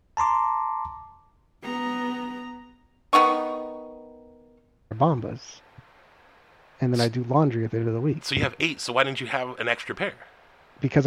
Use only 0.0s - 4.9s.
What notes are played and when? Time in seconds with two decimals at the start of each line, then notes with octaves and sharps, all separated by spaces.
0.17 A5 A#5 C6 D6
1.63 B3 A#5
3.13 D#3 B3 D#4 C#6